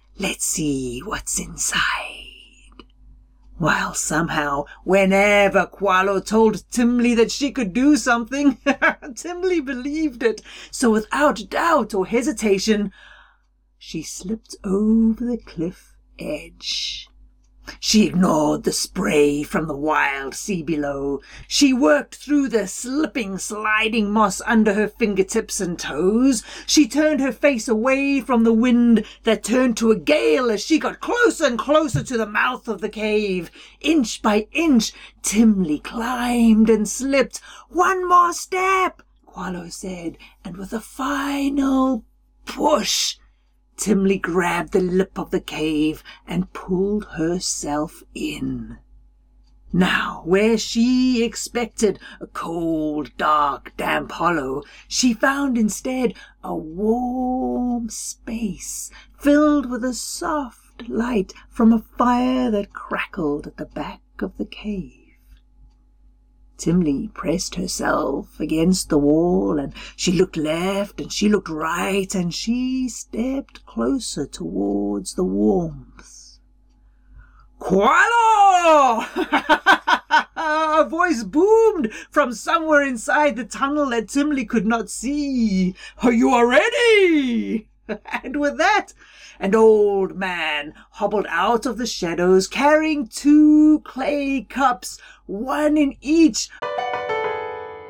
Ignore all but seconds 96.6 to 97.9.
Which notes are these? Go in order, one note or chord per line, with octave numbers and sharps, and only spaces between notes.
B4 D5
D5 F#5
B4 D5
A4
G#4 B4